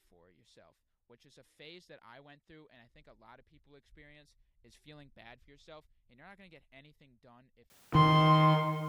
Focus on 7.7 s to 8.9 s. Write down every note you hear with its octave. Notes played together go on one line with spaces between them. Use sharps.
D#3 C6